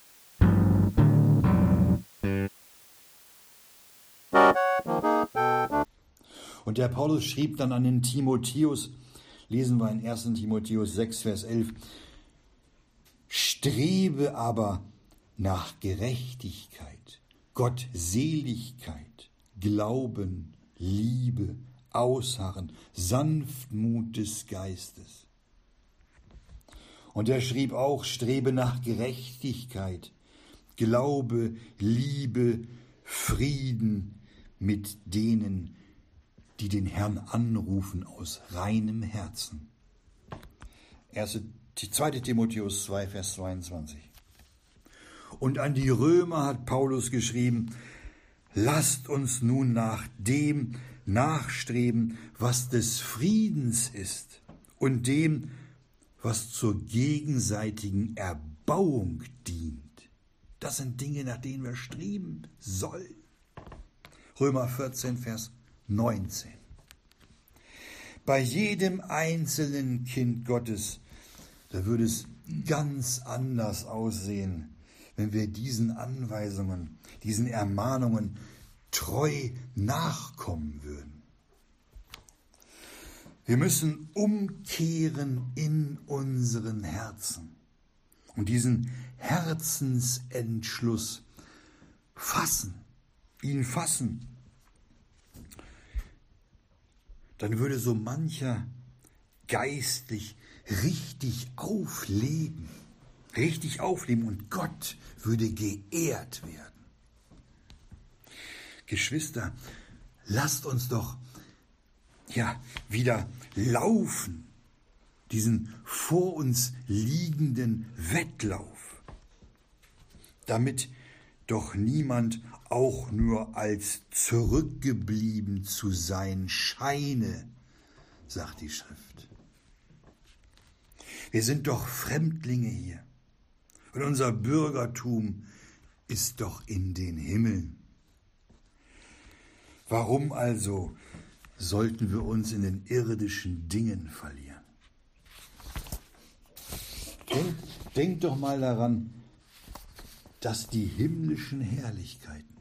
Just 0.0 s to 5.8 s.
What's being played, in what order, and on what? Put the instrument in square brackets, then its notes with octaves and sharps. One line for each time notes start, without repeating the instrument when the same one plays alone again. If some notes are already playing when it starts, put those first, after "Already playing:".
[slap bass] A1 G2 F3
A2 D3 D#3 G3
B1 F2 A2 G3
G2
[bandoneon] G3 C#4 F#4 A#4 D5 D#5
C#5 F#5
D#3 F3 A#3
A#3 D#4 G#4
B2 A4 G5
D2 A3 D4